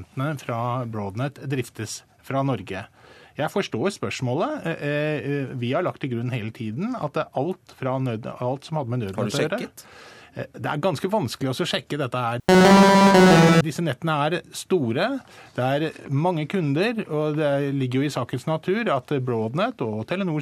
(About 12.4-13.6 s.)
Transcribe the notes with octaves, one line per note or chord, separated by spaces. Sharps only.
F#3
G3
F#3
E3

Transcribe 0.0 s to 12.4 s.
fra Broadnet driftes fra Norge. Jeg forstår spørsmålet. Eh, vi har lagt til grunn hele tiden at alt, nød, alt som hadde med nødnett å gjøre det er ganske vanskelig å sjekke dette her.